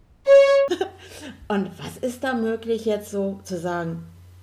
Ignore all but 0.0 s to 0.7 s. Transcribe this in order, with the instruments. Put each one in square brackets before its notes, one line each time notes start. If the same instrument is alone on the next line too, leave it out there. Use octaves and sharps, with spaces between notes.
[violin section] C#5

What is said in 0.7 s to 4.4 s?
Und was ist da möglich jetzt so zu sagen,